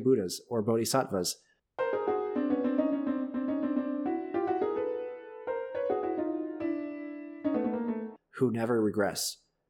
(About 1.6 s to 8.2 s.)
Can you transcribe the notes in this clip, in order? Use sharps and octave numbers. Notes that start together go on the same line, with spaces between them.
A#4 C5
G#4 A#4
F#4 G#4
C4 D4
B3 C#4
C4 D4
C#4 D#4
C#4 D#4
C4 D4
C4 D4
C#4 D#4
C4 D4
C4 D4
E4 F#4
F4 G4
E4 F#4
G#4 A#4
A4 B4
A#4 C5
B4 C#5
F#4 G#4
E4 F#4
D#4 F4
D4 E4
C#4 D#4
A3 B3
A3 B3
A#3
A3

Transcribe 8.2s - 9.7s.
who never regress.